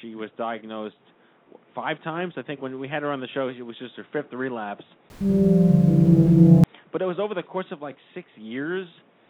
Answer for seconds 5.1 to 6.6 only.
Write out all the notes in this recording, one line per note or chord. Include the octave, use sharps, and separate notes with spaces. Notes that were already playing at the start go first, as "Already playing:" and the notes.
G3
F3
D3
E3
E3
F3
F3
E3
D3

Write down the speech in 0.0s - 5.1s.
She was diagnosed five times. I think when we had her on the show, it was just her fifth relapse.